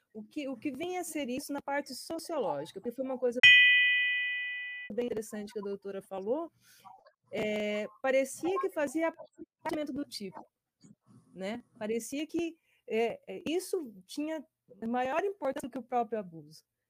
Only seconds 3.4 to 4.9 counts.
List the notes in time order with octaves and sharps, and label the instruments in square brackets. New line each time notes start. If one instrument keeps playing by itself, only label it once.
[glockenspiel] B6 D#7 F#7 G7